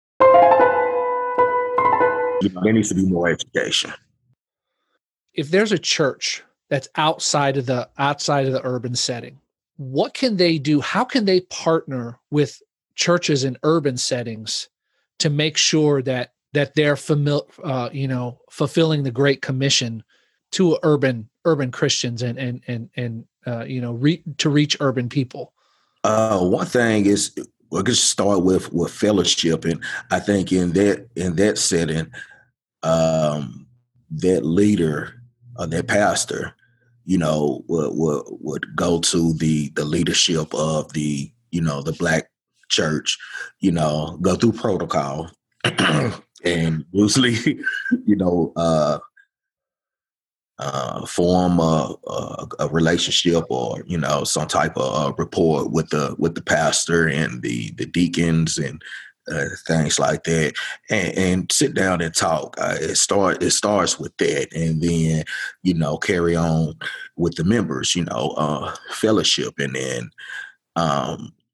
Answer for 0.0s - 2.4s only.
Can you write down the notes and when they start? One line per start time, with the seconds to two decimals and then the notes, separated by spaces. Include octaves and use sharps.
0.20 C5 C6
0.34 F5
0.42 G#5
0.51 A5
0.60 B4 B5
1.38 B4 B5
1.78 C6
1.85 B5
1.93 A5
2.00 B4 B5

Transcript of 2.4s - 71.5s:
You know, there needs to be more education. If there's a church that's outside of the outside of the urban setting what can they do? How can they partner with churches in urban settings to make sure that that they're familiar, uh, you know, fulfilling the Great Commission to urban urban Christians and and and and uh, you know re- to reach urban people? Uh, one thing is we're going to start with with fellowship, and I think in that in that setting, um, that leader or that pastor, you know, would, would would go to the the leadership of the you know the black church, you know, go through protocol and usually, you know, uh, uh, form a, a, a, relationship or you know some type of uh, rapport with the with the pastor and the the deacons and uh, things like that, and, and, sit down and talk. Uh, it start it starts with that, and then you know carry on with the members. You know, uh, fellowship, and then um,